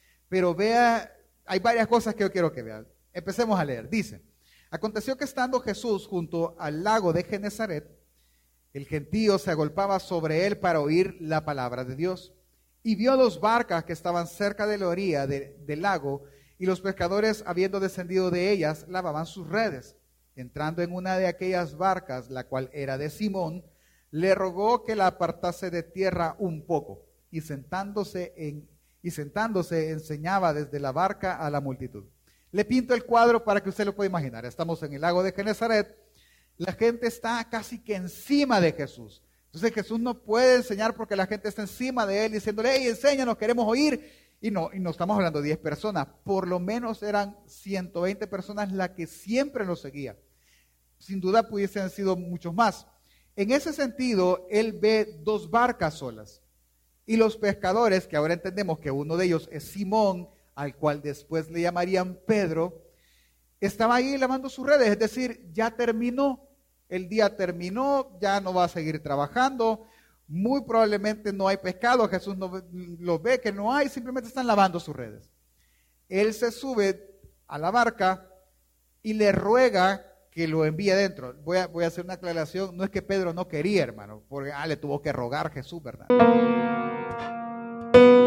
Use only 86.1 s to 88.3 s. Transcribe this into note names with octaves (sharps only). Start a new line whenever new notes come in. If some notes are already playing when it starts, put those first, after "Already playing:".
Already playing: B3
A#3
B3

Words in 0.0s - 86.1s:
Pero vea, hay varias cosas que yo quiero que vea. Empecemos a leer. Dice, aconteció que estando Jesús junto al lago de Genezaret, el gentío se agolpaba sobre él para oír la palabra de Dios. Y vio dos barcas que estaban cerca de la orilla del lago, y los pescadores, habiendo descendido de ellas, lavaban sus redes entrando en una de aquellas barcas, la cual era de Simón, le rogó que la apartase de tierra un poco, y sentándose en y sentándose enseñaba desde la barca a la multitud. Le pinto el cuadro para que usted lo pueda imaginar. Estamos en el lago de Genezaret. La gente está casi que encima de Jesús. Entonces Jesús no puede enseñar porque la gente está encima de él diciéndole, hey, enséñanos, queremos oír. Y no, y no estamos hablando de 10 personas, por lo menos eran 120 personas las que siempre lo seguían. Sin duda pudiesen haber sido muchos más. En ese sentido, él ve dos barcas solas. Y los pescadores, que ahora entendemos que uno de ellos es Simón, al cual después le llamarían Pedro, estaba ahí lavando sus redes, es decir, ya terminó. el día terminó, ya no va a seguir trabajando, muy probablemente no hay pescado, Jesús no, lo ve que no hay, simplemente están lavando sus redes. Él se sube a la barca y le ruega que lo envíe dentro. Voy a, voy a hacer una aclaración, no es que Pedro no quería, hermano, porque ah, le tuvo que rogar Jesús, ¿verdad?